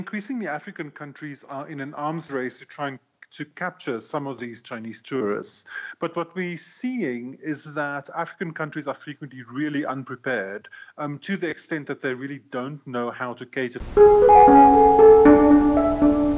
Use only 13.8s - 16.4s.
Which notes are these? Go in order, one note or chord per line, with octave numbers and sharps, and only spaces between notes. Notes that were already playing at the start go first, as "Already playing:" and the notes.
G#4
B4
G#5
F#5
C#4
A4
A4
D4
D4
E5
D4